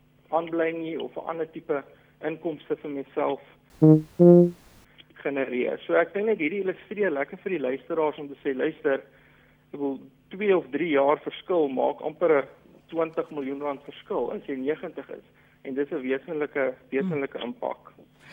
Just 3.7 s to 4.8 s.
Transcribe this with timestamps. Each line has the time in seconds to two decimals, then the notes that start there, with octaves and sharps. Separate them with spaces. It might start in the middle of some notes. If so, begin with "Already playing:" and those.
3.82 D#3
4.20 F3